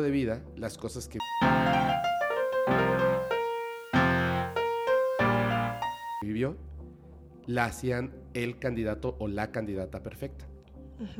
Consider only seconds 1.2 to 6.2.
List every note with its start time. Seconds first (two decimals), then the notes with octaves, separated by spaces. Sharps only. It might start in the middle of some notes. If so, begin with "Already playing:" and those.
Already playing: A#5
1.41 D2 C3 F3
1.66 F5
1.73 G5
1.89 F5
2.04 F5
2.21 D5
2.30 A#4
2.36 C5
2.52 C5
2.67 C2 C3 F3 G4
2.78 A#4
2.88 C5
2.99 C5
3.31 A#4
3.93 F2 C3 F3
4.56 A#4
4.87 C5
5.19 A#1 A#2 G3 D5
5.51 F5
5.82 A#5